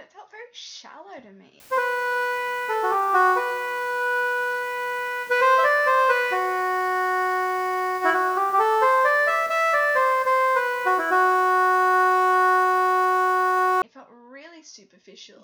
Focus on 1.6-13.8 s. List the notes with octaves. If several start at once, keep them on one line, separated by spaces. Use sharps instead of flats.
C5
B4
A4
F#4
G4
F#4
B4
B4
C5
E5
D5
C5
B4
F#4
E4
F#4
G4
G4
A4
C5
D5
E5
E5
D5
C5
C5
B4
F#4
E4
F#4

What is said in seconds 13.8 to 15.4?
It felt really superficial.